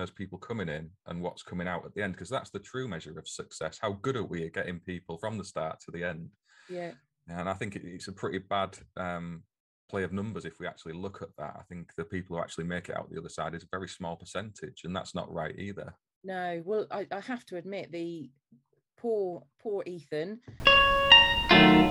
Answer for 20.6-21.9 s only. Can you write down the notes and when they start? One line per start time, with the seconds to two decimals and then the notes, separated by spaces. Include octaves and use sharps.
20.67 C#5
21.12 A#5
21.51 D#3 F#3 G#3 A3 F4